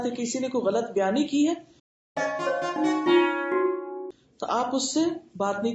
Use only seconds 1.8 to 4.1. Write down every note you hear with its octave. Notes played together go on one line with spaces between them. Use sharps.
C#4 D#5
F4
C#5
F4
D#4
F#4
C#4 F4
F#4